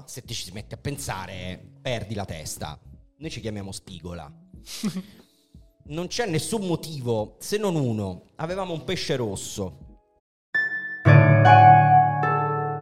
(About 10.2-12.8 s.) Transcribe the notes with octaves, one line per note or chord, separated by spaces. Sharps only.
A6
A2 D3 C#5 D5 D#7
F#5 G#5 C#6 D7 D#7
A4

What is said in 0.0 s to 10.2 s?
se ti ci metti a pensare, perdi la testa. Noi ci chiamiamo Spigola. non c'è nessun motivo, se non uno. Avevamo un pesce rosso